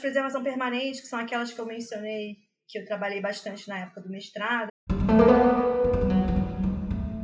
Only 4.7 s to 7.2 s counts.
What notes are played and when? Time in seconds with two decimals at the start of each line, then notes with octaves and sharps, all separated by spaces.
4.90 G3
5.00 G#3
5.09 A3
5.19 A#3
5.28 B3
5.84 A3
5.93 G#3
6.01 G3
6.10 F#3
6.28 F#3
6.36 G3
6.63 G#3
6.91 A3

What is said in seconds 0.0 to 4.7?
de preservação permanente, que são aquelas que eu mencionei, que eu trabalhei bastante na época do mestrado,